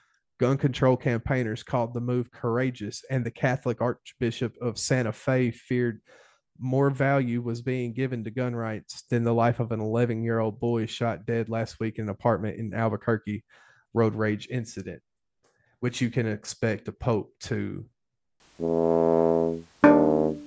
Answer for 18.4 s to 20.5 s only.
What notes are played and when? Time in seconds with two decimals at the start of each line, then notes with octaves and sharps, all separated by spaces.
18.61 E2
19.84 D#2 D4